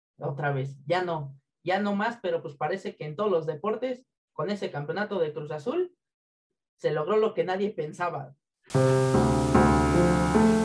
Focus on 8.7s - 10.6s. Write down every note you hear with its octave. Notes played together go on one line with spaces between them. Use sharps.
C3
D2
D2
F3
A3